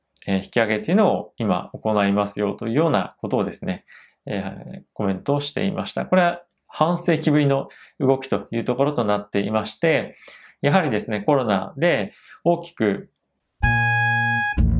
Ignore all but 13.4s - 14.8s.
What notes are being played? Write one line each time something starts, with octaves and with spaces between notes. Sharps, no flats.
A#2 G#5
A1 D#2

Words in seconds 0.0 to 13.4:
引き上げというのを今行いますよというようなことをですね、コメントをしていました。これは半世紀ぶりの動きというところとなっていまして、やはりですね、コロナで大きく